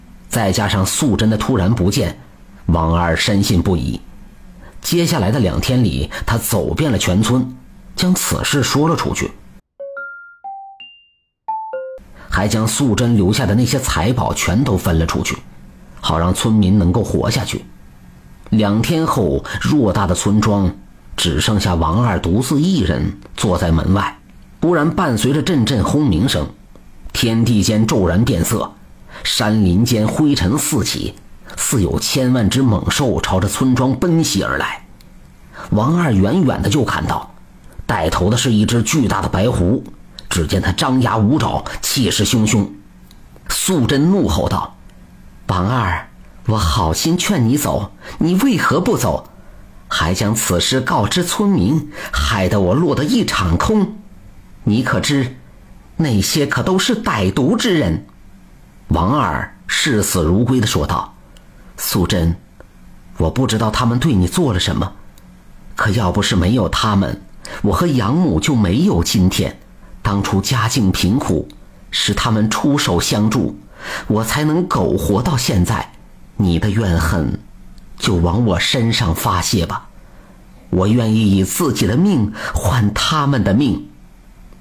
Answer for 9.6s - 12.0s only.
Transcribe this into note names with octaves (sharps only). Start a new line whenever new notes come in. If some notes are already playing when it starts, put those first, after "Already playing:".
C#5
F6
G5
F7
A5
C5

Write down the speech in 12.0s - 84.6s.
还将素贞留下的那些财宝全都分了出去，好让村民能够活下去。两天后，偌大的村庄只剩下王二独自一人坐在门外。突然，伴随着阵阵轰鸣声，天地间骤然变色，山林间灰尘四起，似有千万只猛兽朝着村庄奔袭而来。王二远远的就看到，带头的是一只巨大的白狐。只见他张牙舞爪，气势汹汹。素贞怒吼道：“王二，我好心劝你走，你为何不走？还将此事告知村民，害得我落得一场空。你可知，那些可都是歹毒之人。”王二视死如归地说道：“素贞，我不知道他们对你做了什么，可要不是没有他们，我和养母就没有今天。当初家境贫苦，是他们出手相助，我才能苟活到现在。你的怨恨。”就往我身上发泄吧，我愿意以自己的命换他们的命。